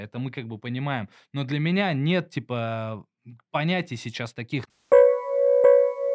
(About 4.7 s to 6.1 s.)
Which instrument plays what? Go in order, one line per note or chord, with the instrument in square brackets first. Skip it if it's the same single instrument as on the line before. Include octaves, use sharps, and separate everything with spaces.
[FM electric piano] B4 C#5
B4 C#5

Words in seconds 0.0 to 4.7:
Это мы как бы понимаем. Но для меня нет, типа, понятий сейчас таких.